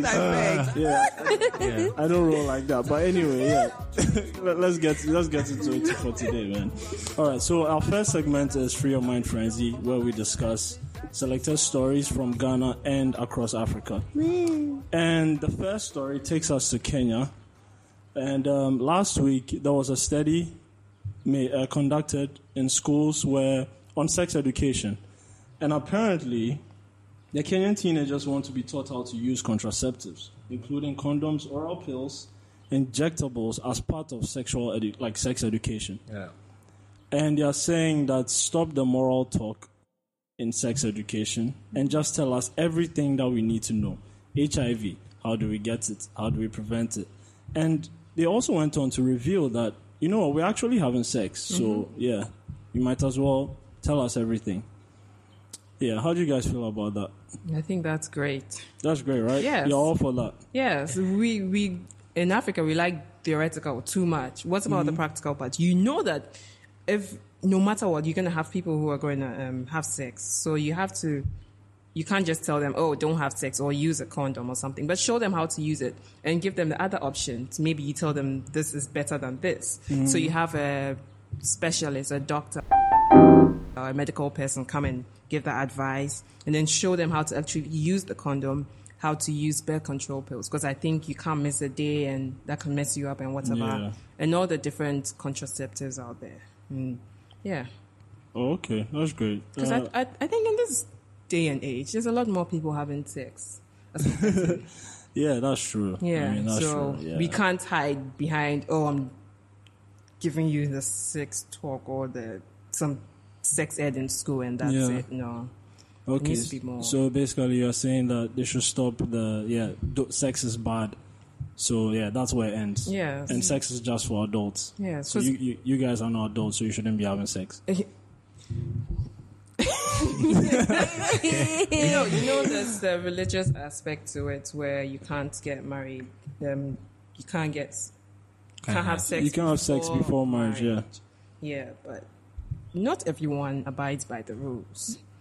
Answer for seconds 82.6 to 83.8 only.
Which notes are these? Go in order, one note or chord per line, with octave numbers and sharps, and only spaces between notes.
G5
A5
F#2 E3 G3 C4 D#4 G5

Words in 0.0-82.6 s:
I. Ah, yeah, Yeah. I don't roll like that. But anyway, yeah. Let- let's get let's get into it for today, man. All right. So our first segment is Free Your Mind Frenzy, where we discuss selected stories from Ghana and across Africa. And the first story takes us to Kenya. And um, last week there was a study ma- uh, conducted in schools where on sex education, and apparently the Kenyan teenagers want to be taught how to use contraceptives, including condoms, oral pills, injectables, as part of sexual edu- like sex education. Yeah. And they are saying that stop the moral talk in sex education and just tell us everything that we need to know. HIV, how do we get it? How do we prevent it? And they also went on to reveal that, you know, we're actually having sex. So, mm-hmm. yeah, you might as well tell us everything. Yeah, how do you guys feel about that? I think that's great. That's great, right? Yes. You're all for that. Yes, we we in Africa we like theoretical too much. What about the mm-hmm. practical part? You know that if no matter what, you're gonna have people who are going to um, have sex. So you have to. You can't just tell them, "Oh, don't have sex" or use a condom or something, but show them how to use it and give them the other options. Maybe you tell them this is better than this. So you have a specialist, a doctor,